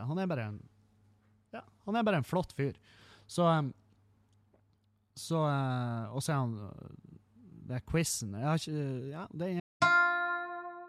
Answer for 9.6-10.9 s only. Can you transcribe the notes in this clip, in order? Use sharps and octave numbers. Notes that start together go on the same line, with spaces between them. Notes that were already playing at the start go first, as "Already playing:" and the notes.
F4